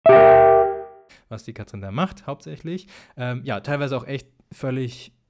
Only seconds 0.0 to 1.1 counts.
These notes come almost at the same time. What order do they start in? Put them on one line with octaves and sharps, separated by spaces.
E5 G4 G5 A#4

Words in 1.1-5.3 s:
was die Katrin da macht, hauptsächlich. Ähm, ja, teilweise auch echt völlig